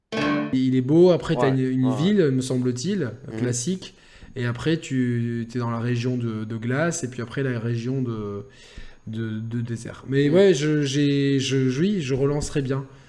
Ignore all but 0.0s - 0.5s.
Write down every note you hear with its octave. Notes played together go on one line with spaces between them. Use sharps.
G2 D3 A3